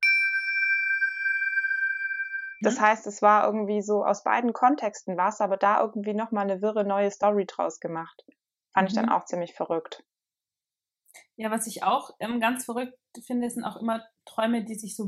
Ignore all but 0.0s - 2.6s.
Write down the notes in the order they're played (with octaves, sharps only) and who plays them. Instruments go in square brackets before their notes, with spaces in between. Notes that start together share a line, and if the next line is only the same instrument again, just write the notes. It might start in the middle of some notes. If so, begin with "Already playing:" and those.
[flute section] G6 [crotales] D7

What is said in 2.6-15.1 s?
Das heißt, es war irgendwie so aus beiden Kontexten was, aber da irgendwie nochmal eine wirre neue Story draus gemacht. Fand mhm. ich dann mhm. auch ziemlich verrückt. Ja, was ich auch ähm, ganz verrückt finde, sind auch immer Träume, die sich so